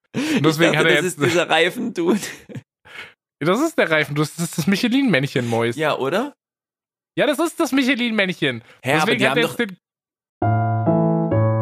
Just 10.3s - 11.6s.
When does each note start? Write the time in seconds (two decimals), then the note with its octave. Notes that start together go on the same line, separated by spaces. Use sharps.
10.42 A2 F5
10.86 E3 A3 E5
11.31 A2 C#5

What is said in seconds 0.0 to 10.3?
Und deswegen dachte, hat er jetzt. Das ist dieser Reifendude. Das ist der Reifendude, das ist das Michelin-Männchen, Mois. Ja, oder? Ja, das ist das Michelin-Männchen. Deswegen aber die haben doch, den,